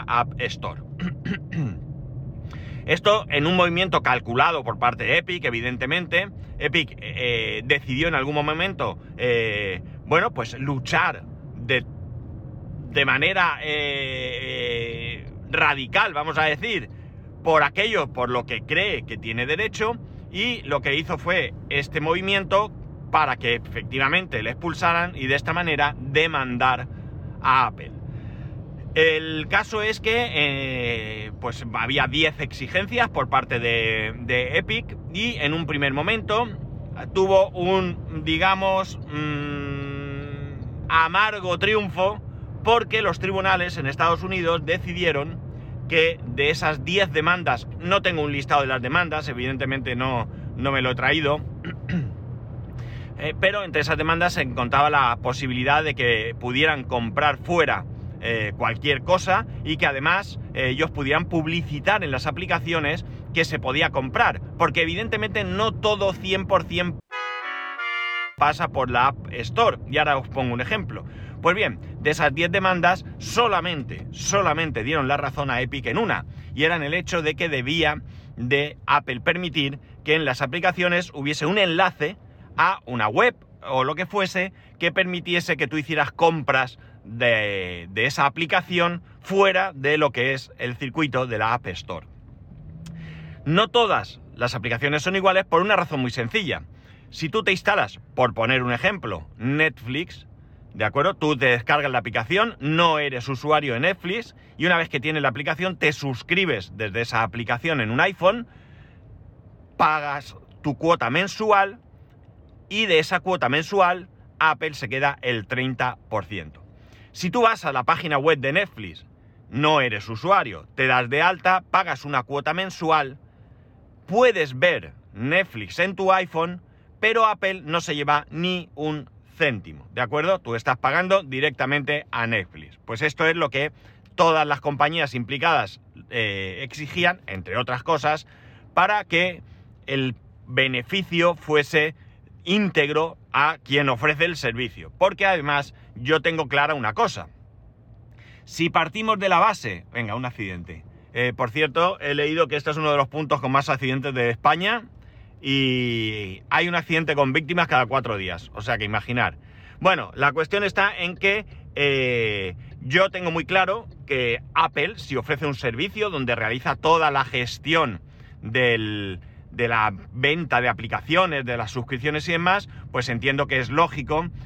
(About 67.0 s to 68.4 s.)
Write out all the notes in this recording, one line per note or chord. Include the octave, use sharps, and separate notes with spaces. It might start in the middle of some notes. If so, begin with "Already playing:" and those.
F#4 G#4 B4 B5
C#4 E4 F#4 D5
F4 A#4 D5 F5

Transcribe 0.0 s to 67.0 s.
App Store. Esto en un movimiento calculado por parte de Epic, evidentemente. Epic eh, decidió en algún momento, eh, bueno, pues luchar de, de manera eh, radical, vamos a decir, por aquello por lo que cree que tiene derecho. Y lo que hizo fue este movimiento para que efectivamente le expulsaran y de esta manera demandar a Apple. El caso es que eh, pues había 10 exigencias por parte de, Epic y en un primer momento tuvo un, digamos, mm, amargo triunfo porque los tribunales en Estados Unidos decidieron que de esas 10 demandas, no tengo un listado de las demandas, evidentemente no, no me lo he traído, eh, pero entre esas demandas se encontraba la posibilidad de que pudieran comprar fuera eh, cualquier cosa y que además eh, ellos pudieran publicitar en las aplicaciones que se podía comprar, porque evidentemente no todo 100%